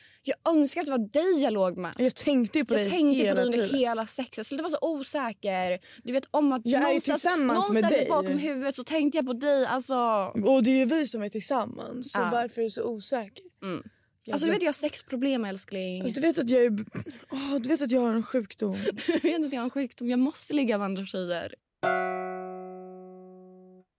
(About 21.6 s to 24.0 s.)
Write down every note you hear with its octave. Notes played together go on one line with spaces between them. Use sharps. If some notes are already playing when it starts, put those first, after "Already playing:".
F#3 E5 F5